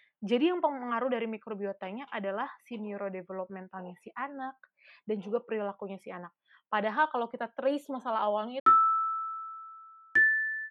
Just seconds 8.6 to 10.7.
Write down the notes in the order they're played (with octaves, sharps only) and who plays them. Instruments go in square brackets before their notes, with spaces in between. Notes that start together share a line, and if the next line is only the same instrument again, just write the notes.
[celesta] E6
A6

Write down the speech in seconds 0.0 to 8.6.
Jadi yang pengaruh dari mikrobiotanya adalah si neurodevelopmental-nya si anak, dan juga perilakunya si anak. Padahal kalau kita trace masalah awalnya